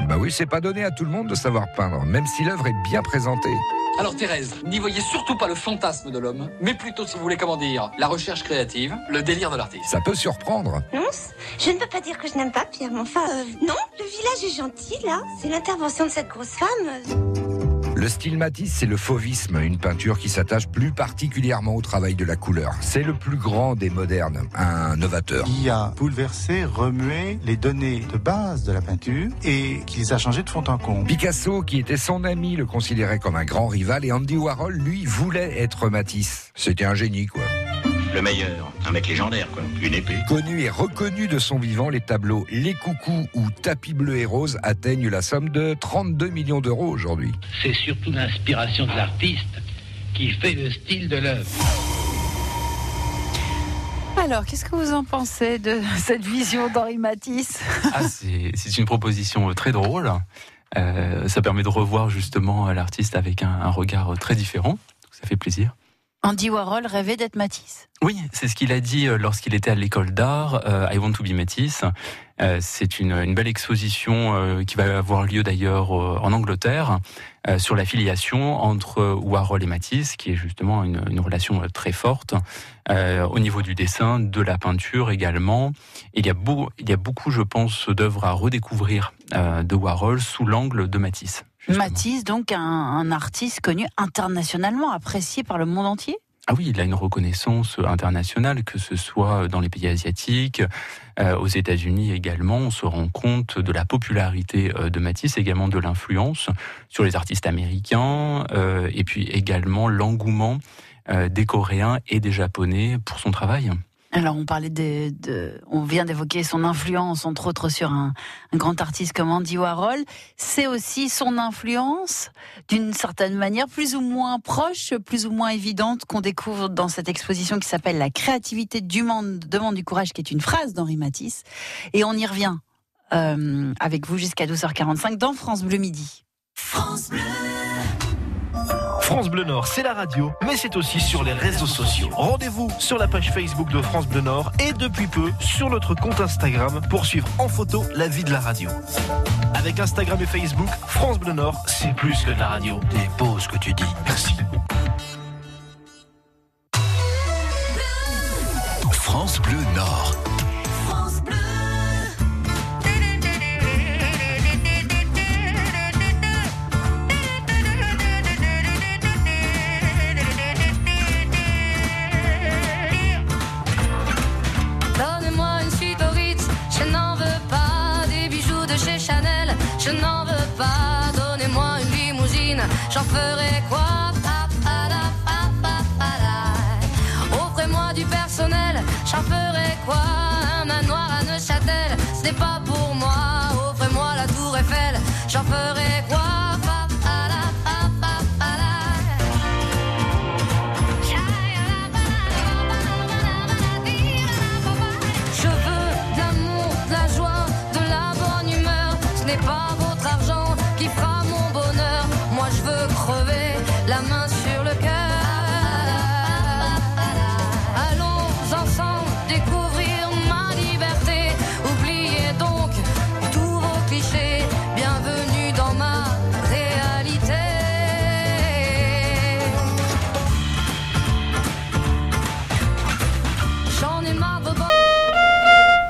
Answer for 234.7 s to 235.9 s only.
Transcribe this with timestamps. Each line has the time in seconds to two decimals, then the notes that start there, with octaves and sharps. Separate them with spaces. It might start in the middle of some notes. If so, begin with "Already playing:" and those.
Already playing: D#5
235.14 F5
235.44 F5